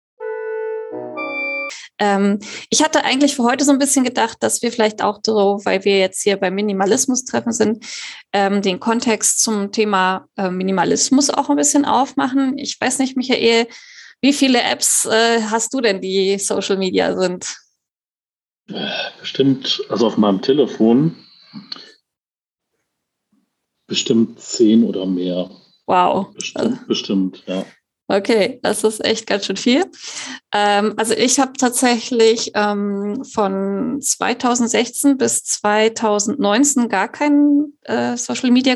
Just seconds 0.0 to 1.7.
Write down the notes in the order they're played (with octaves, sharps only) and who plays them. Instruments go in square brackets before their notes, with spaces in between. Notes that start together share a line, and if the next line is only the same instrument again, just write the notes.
[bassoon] A4 [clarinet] B4
[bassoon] B2 [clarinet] D#4
[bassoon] C#4 [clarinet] D6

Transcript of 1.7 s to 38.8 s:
Ähm, ich hatte eigentlich für heute so ein bisschen gedacht, dass wir vielleicht auch so, weil wir jetzt hier beim Minimalismus treffen sind, ähm, den Kontext zum Thema äh, Minimalismus auch ein bisschen aufmachen. Ich weiß nicht, Michael, wie viele Apps äh, hast du denn, die Social Media sind? Bestimmt, also auf meinem Telefon bestimmt zehn oder mehr. Wow. Bestimmt, bestimmt ja. Okay, das ist echt ganz schön viel. Ähm, also ich habe tatsächlich ähm, von 2016 bis 2019 gar kein äh, Social Media